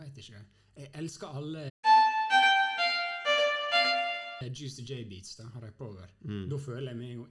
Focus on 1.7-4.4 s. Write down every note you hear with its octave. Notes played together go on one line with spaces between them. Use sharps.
A5
G5
F5
D5
F5